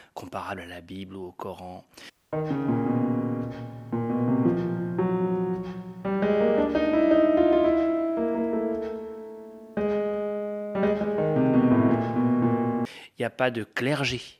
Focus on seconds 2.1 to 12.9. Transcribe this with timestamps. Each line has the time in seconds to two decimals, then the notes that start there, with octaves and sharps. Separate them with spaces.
2.33 D#3
2.50 C#3
2.68 A#2
2.86 B2
3.93 A#2
4.10 B2
4.28 C3
4.45 F3
4.98 F#3
6.05 G3
6.22 G#3
6.40 A#3
6.58 D4
6.75 D#4
6.93 E4
7.11 D#4
7.37 F4
7.52 F4
7.64 E4
8.17 A#3
8.35 A#3
8.53 A3
9.77 G#3
10.75 G3
10.83 G#3
11.01 G#3
11.18 D#3
11.36 C3
11.53 B2
11.71 A2
11.89 A#2
12.16 B2
12.42 A#2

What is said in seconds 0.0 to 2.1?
comparable à la Bible ou au Coran.